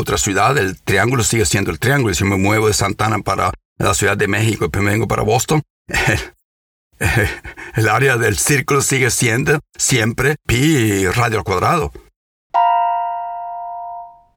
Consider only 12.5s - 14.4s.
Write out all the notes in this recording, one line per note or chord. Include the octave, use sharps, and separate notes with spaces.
F5 G5 A#5 B5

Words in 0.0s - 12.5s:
otra ciudad, el triángulo sigue siendo el triángulo. Si me muevo de Santana para la Ciudad de México y me vengo para Boston, el, área del círculo sigue siendo siempre pi radio al cuadrado.